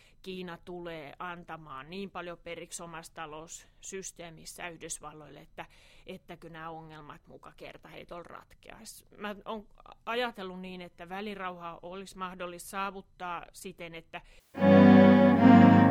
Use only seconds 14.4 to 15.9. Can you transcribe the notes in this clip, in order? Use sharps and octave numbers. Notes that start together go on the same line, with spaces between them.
G2 E3 G3 B3 C#4
G#2 D#3 F#3 A#3 C4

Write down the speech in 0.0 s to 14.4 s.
Kiina tulee antamaan niin paljon periksi omassa taloussysteemissä Yhdysvalloille, että, ettäkö nämä ongelmat muka kerta heitolla ratkeaisi. Mä oon ajatellut niin, että välirauha olisi mahdollista saavuttaa siten, että